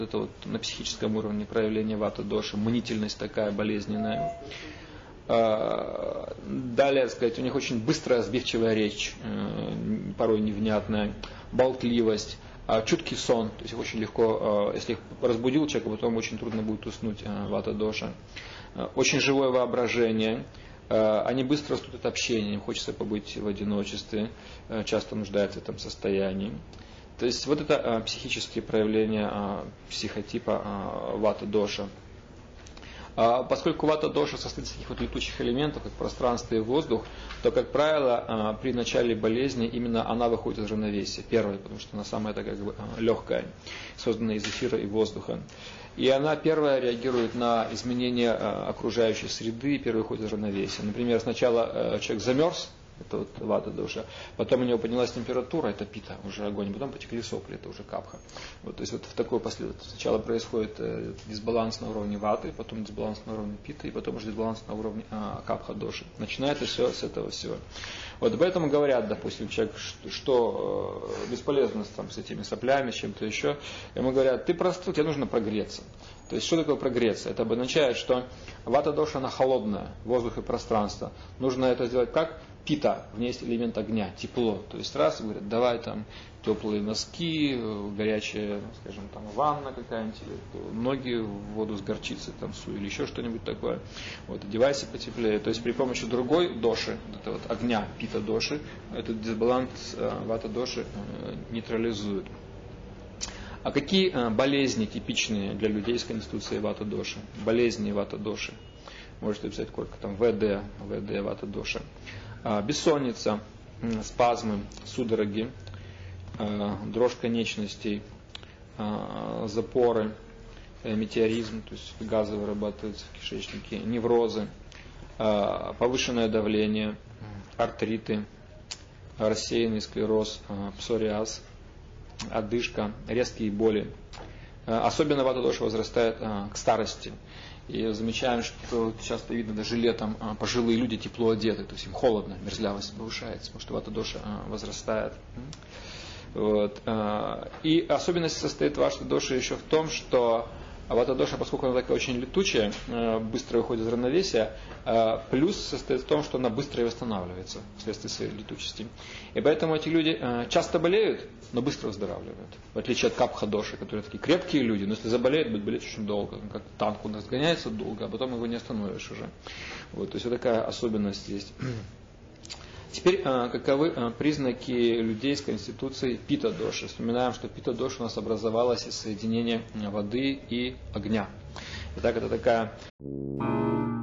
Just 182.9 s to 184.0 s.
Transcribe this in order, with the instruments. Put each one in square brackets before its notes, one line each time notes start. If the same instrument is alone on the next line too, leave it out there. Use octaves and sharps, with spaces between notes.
[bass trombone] C#2
[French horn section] G2 G#3 E4 [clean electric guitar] A#2 [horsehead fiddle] D4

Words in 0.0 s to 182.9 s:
Это вот на психическом уровне проявление вата доши. Мнительность такая болезненная. А, далее, сказать, у них очень быстрая, сбивчивая речь, э, порой невнятная, болтливость, а, чуткий сон, то есть их очень легко, а, если их разбудил человека, потом очень трудно будет уснуть э, вата доша. Очень живое воображение, они быстро растут от общения, им хочется побыть в одиночестве, э, часто нуждаются в этом состоянии. То есть вот это психические проявления психотипа вата доша. А, поскольку вата доша состоит из таких вот летучих элементов, как пространство и воздух, то, как правило, а, при начале болезни именно она выходит из равновесия. Первая, потому что она самая такая как бы, а, легкая, созданная из эфира и воздуха. И она первая реагирует на изменения окружающей среды, и первая выходит из равновесия. Например, сначала человек замерз, это вот вата душа. Потом у него поднялась температура, это пита, уже огонь, потом потекли сопли, это уже капха. Вот, то есть вот в такой последовательности. Сначала происходит э, дисбаланс на уровне ваты, потом дисбаланс на уровне пита, и потом уже дисбаланс на уровне а, капха доши. Начинается все с этого всего. Вот поэтому говорят, допустим, человек, что, э, бесполезно там, с этими соплями, с чем-то еще. Ему говорят, ты простыл, тебе нужно прогреться. То есть что такое прогреться? Это обозначает, что вата доша она холодная, воздух и пространство. Нужно это сделать как? пита, в ней есть элемент огня, тепло. То есть раз говорят, давай там теплые носки, горячая, скажем, там ванна какая-нибудь, ноги в воду с горчицей там су, или еще что-нибудь такое. Вот, одевайся потеплее. То есть при помощи другой доши, это вот огня, пита доши, этот дисбаланс э, вата доши э, нейтрализует. А какие э, болезни типичные для людей с конституцией вата доши? Болезни вата доши. Можете написать коротко, там ВД, ВД вата доши. А, бессонница, спазмы, судороги, а, дрожь конечностей, а, запоры, э, метеоризм, то есть газы вырабатываются в кишечнике, неврозы, повышенное давление, артриты, рассеянный склероз, псориаз, одышка, резкие боли. Особенно ватадоша возрастает к старости. И замечаем, что часто видно даже летом а, пожилые люди тепло одеты, то есть им холодно, мерзлявость повышается, потому что вата-доша возрастает. Вот. И особенность состоит ваша доша еще в том, что а вата доша, поскольку она такая очень летучая, э, быстро выходит из равновесия, э, плюс состоит в том, что она быстро и восстанавливается вследствие своей летучести. И поэтому эти люди э, часто болеют, но быстро выздоравливают. В отличие от капха доши, которые такие крепкие люди, но если заболеют, будут болеть очень долго. Как танк у нас гоняется долго, а потом его не остановишь уже. Вот, то есть вот такая особенность есть. Теперь, а, каковы а, признаки людей с конституцией пита-доши? Вспоминаем, что пита-доша у нас образовалась из соединения воды и огня. Итак, это такая